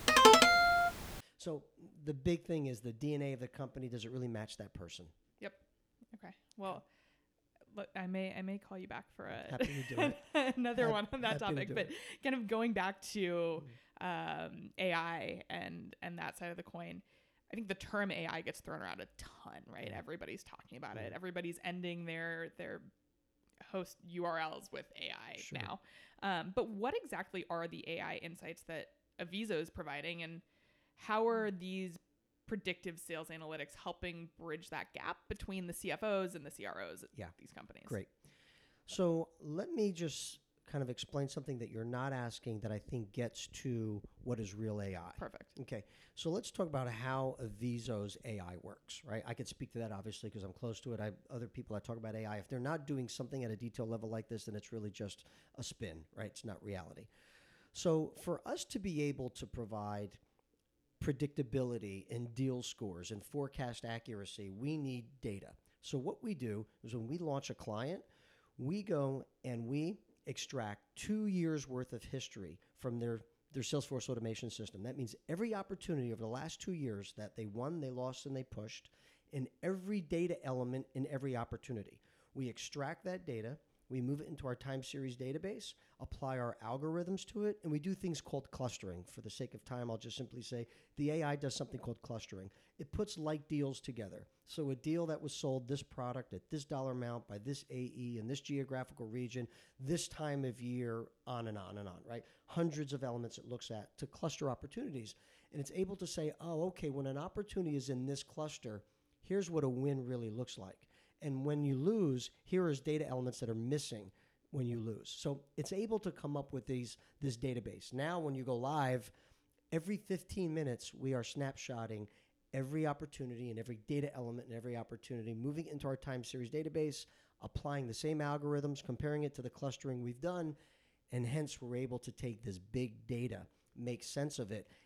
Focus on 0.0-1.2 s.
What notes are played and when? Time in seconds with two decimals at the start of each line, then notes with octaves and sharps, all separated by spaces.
0.08 D#5
0.16 C5
0.25 A4
0.33 E5
0.42 F5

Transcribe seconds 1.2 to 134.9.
So the big thing is the DNA of the company. Does it really match that person? Yep. Okay. Well, look, I may I may call you back for a Happy to do it. another Hap- one on that happy to topic, but kind of going back to mm-hmm. um, AI and and that side of the coin. I think the term AI gets thrown around a ton, right? Mm-hmm. Everybody's talking about it. Mm-hmm. Everybody's ending their their host URLs with AI Sure. now. Um, but what exactly are the AI insights that Aviso is providing, and how are these predictive sales analytics helping bridge that gap between the CFOs and the CROs at Yeah. these companies? Great. So let me just kind of explain something that you're not asking that I think gets to what is real AI. Perfect. Okay, so let's talk about how Aviso's AI works, right? I could speak to that obviously because I'm close to it. I other people I talk about AI, if they're not doing something at a detail level like this, then it's really just a spin, right? It's not reality. So for us to be able to provide predictability and deal scores and forecast accuracy, we need data. So what we do is when we launch a client, we go and we extract two years worth of history from their their Salesforce automation system. That means every opportunity over the last two years that they won, they lost, and they pushed, and every data element in every opportunity. We extract that data, we move it into our time series database, apply our algorithms to it, and we do things called clustering. For the sake of time, I'll just simply say the AI does something called clustering. It puts like deals together. So a deal that was sold this product at this dollar amount by this AE in this geographical region, this time of year, on and on and on, right? Hundreds of elements it looks at to cluster opportunities. And it's able to say, oh, okay, when an opportunity is in this cluster, here's what a win really looks like. And when you lose, here is data elements that are missing when you lose. So it's able to come up with these this database. Now when you go live, every 15 minutes we are snapshotting every opportunity and every data element and every opportunity, moving into our time series database, applying the same algorithms, comparing it to the clustering we've done, and hence we're able to take this big data, make sense of it,